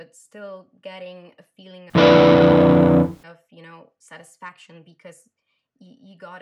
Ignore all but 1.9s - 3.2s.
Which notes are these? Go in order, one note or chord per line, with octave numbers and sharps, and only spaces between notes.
F2 D3 E4 B4 D5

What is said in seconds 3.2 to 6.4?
of you know satisfaction because y- you got